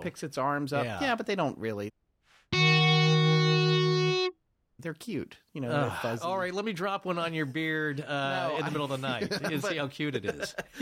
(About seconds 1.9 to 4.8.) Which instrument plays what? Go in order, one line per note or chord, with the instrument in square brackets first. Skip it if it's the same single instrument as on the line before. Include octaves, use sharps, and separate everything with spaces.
[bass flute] D#3 [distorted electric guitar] F#4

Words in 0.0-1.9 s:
picks its arms up. Yeah. Yeah. but they don't really.